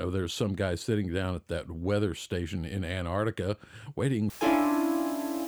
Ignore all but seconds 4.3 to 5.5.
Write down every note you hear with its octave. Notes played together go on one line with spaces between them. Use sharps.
C#4 D4 E4 F4 A4 G#5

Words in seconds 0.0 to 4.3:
know, there's some guy sitting down at that weather station in Antarctica waiting